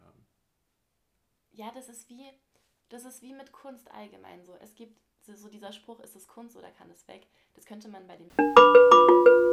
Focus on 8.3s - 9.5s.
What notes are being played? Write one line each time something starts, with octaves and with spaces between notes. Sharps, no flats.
D4
B4 B5 D6
B4
F4 B5 D6
F4
B4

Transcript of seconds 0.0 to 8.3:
haben. Ja, das ist wie, das ist wie mit Kunst allgemein so. Es gibt so dieser Spruch, ist es Kunst oder kann es weg? Das könnte man bei dem